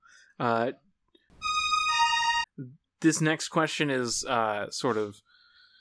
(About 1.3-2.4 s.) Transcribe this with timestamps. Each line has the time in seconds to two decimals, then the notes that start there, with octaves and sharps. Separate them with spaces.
1.40 D#6
1.87 A#5